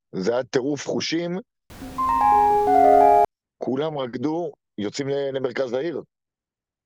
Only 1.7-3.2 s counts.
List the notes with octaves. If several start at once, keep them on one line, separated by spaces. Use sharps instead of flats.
C4
C4 C6
A#5
C4
G#5
G#4
G#4
C#4 F#5
F5
G#4 D#5
F5
G#4 G#5